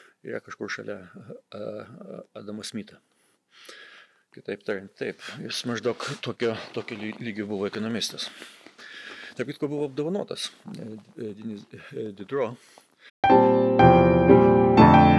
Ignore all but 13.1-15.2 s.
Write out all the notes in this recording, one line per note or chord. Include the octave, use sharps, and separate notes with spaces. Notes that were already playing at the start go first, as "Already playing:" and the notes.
G5
A#2 G3 C4 A5
E2 C3 F3 C4 G5
A#2 G3 C4
F2 D3 A3 A5
G5